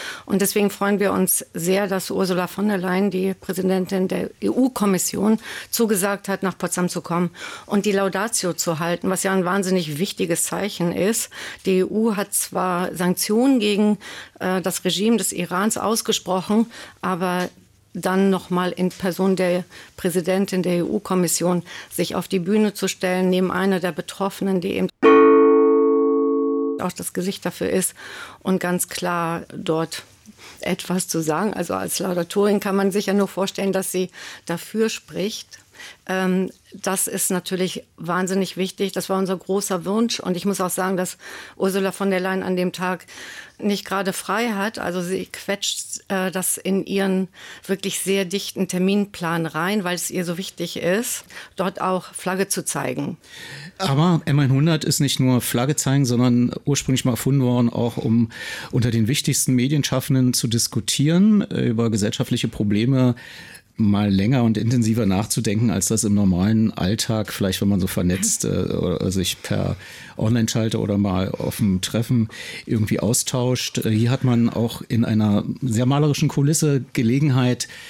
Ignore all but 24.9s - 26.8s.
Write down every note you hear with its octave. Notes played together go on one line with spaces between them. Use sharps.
C#4 E4 A4 C#6